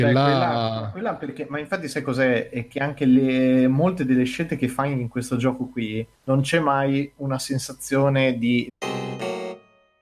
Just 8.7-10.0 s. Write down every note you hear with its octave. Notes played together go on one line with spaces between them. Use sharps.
C2 B2 G#3 C4 D#5
A2 F#3 A#3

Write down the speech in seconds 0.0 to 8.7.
Beh, là quella, quella perché, ma infatti sai cos'è? È che anche le, molte delle scelte che fai in questo gioco qui non c'è mai una sensazione di,